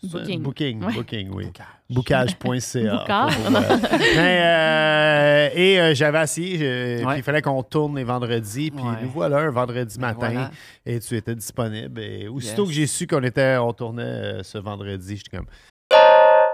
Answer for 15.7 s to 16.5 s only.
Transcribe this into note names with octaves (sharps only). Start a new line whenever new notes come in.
C5 C#5 D#5 A5 A#5